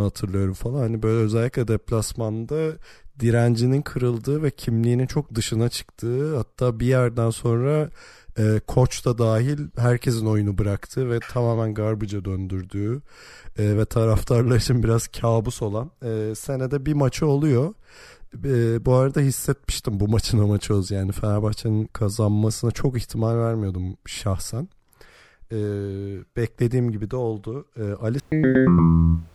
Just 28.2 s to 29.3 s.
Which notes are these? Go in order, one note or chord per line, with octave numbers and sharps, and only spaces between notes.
D#3
C3
C3
F2
E2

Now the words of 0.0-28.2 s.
hatırlıyorum falan. Hani böyle özellikle deplasmanda direncinin kırıldığı ve kimliğinin çok dışına çıktığı hatta bir yerden sonra e, koç da dahil herkesin oyunu bıraktığı ve tamamen garbage'a döndürdüğü e, ve taraftarlar için biraz kabus olan e, senede bir maçı oluyor. E, bu arada hissetmiştim bu maçın o maçı olacak. Yani Fenerbahçe'nin kazanmasına çok ihtimal vermiyordum şahsen. E, beklediğim gibi de oldu. E, Ali